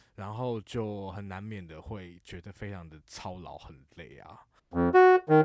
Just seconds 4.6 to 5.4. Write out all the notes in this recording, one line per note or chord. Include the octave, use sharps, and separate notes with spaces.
F2
F#4
D#3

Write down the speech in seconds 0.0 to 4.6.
然后就很难免的会觉得非常的操劳很累啊。